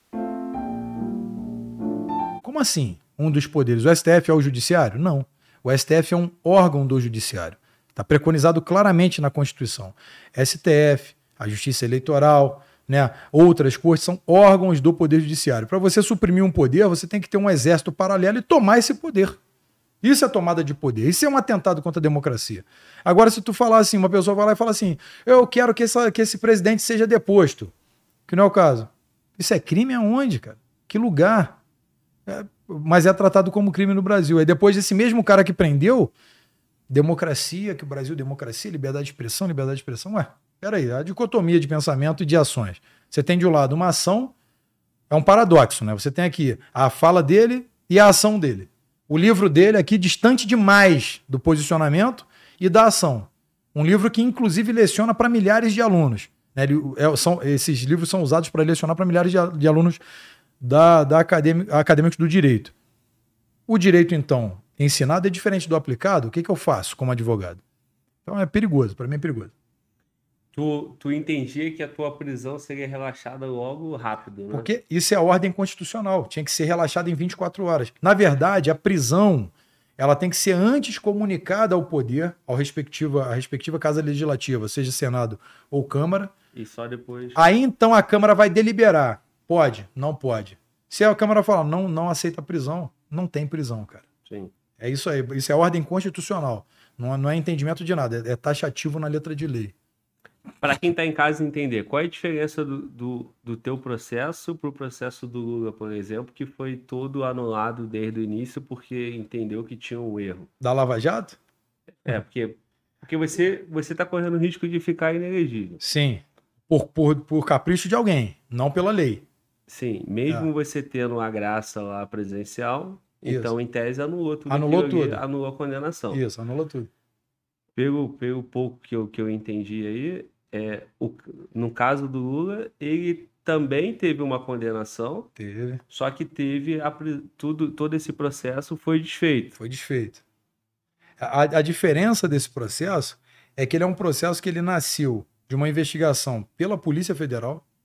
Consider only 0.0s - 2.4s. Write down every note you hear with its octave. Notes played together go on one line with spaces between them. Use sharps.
A3 C4 F4
A#1 G5
A#2 G3
A#1
A2 F3 A3 D4
A5
G5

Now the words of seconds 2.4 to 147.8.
Como assim? Um dos poderes. O STF é o judiciário? Não. O STF é um órgão do judiciário. Está preconizado claramente na Constituição. STF, a Justiça Eleitoral, né, outras cortes são órgãos do Poder Judiciário. Para você suprimir um poder, você tem que ter um exército paralelo e tomar esse poder. Isso é tomada de poder. Isso é um atentado contra a democracia. Agora, se tu falar assim, uma pessoa vai lá e fala assim: eu quero que, essa, que esse presidente seja deposto, que não é o caso. Isso é crime aonde, cara? Que lugar? É, mas é tratado como crime no Brasil. Aí depois desse mesmo cara que prendeu, democracia, que o Brasil, democracia, liberdade de expressão, liberdade de expressão. Ué, peraí, a dicotomia de pensamento e de ações. Você tem de um lado uma ação, é um paradoxo, né? Você tem aqui a fala dele e a ação dele. O livro dele aqui distante demais do posicionamento e da ação. Um livro que, inclusive, leciona para milhares de alunos. Né? Ele, é, são, esses livros são usados para lecionar para milhares de, de, alunos da, da acadêmicos do direito. O direito, então, ensinado é diferente do aplicado, o que, que eu faço como advogado? Então é perigoso, para mim é perigoso. Tu, tu entendia que a tua prisão seria relaxada logo rápido, né? Porque isso é a ordem constitucional, tinha que ser relaxada em 24 horas. Na verdade, a prisão ela tem que ser antes comunicada ao poder, ao respectiva, à respectiva casa legislativa, seja Senado ou Câmara. E só depois. Aí então a Câmara vai deliberar. Pode, não pode. Se a Câmara falar não, não aceita prisão, não tem prisão, cara. Sim. É isso aí. Isso é ordem constitucional. Não, não é entendimento de nada. É, é taxativo na letra de lei. Para quem está em casa entender, qual é a diferença do, do, do teu processo para o processo do Lula, por exemplo, que foi todo anulado desde o início porque entendeu que tinha um erro? Da Lava Jato? É, porque, porque você está correndo risco de ficar inelegível. Sim, por, por, por capricho de alguém, não pela lei. Sim, mesmo é. você tendo a graça lá presencial, isso. Então, em tese, anulou tudo. Anulou tudo. Anulou a condenação. Isso, anulou tudo. Pelo, pelo pouco que eu, que eu entendi aí, é, o, no caso do Lula, ele também teve uma condenação. Teve. Só que teve a, tudo, todo esse processo foi desfeito. Foi desfeito. A, a diferença desse processo é que ele é um processo que ele nasceu de uma investigação pela Polícia Federal,